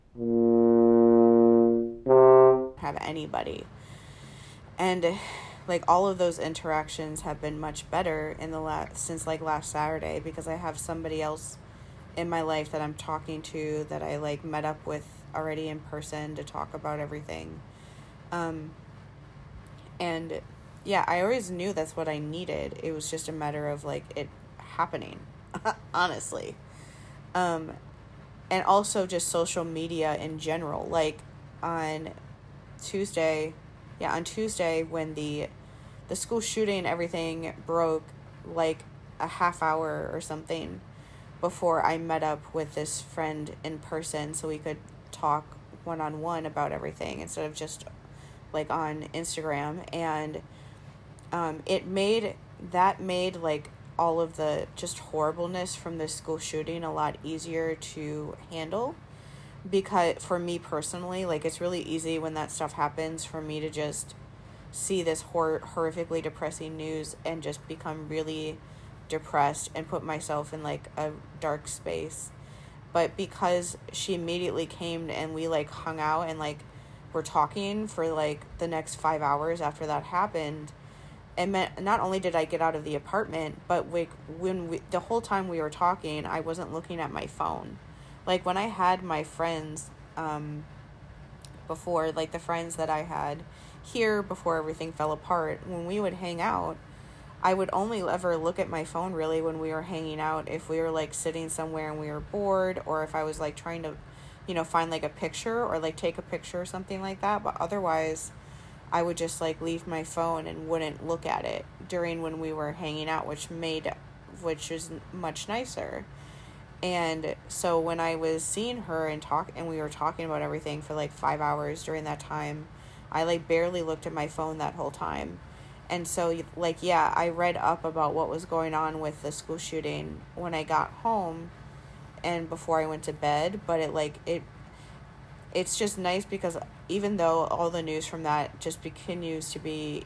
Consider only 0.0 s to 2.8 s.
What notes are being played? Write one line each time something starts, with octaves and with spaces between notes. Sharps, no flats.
A#2
C3